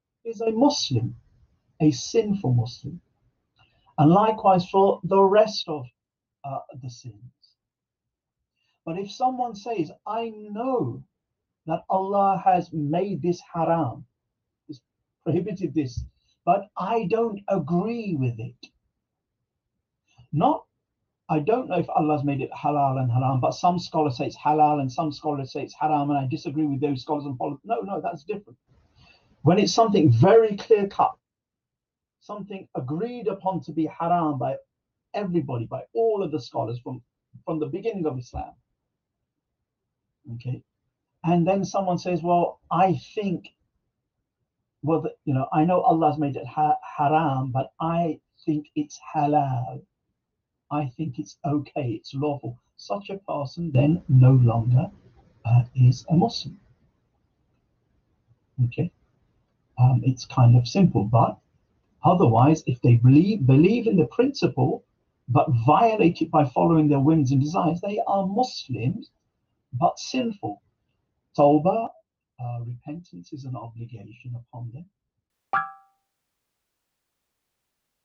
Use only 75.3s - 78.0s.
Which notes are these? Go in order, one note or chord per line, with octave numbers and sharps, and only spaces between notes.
G5 D6 E6 F6 G#6